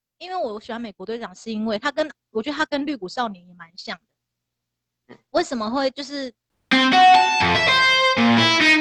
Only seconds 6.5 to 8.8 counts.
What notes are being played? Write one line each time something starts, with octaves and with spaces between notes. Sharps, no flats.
C4
F#4
A5
F2
E5
C5
A#2
E4
D#4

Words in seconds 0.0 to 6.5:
因为我喜欢美国队长，是因为他跟我觉得他跟绿谷少年也蛮像的。为什么会就是